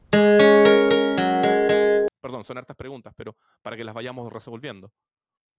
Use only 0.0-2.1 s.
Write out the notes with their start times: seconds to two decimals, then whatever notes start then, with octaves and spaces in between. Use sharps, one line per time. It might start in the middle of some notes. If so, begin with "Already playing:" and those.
0.13 G#3
0.39 C#4
0.65 A#4
0.90 A#4
1.17 F#3
1.43 G#3
1.69 G#3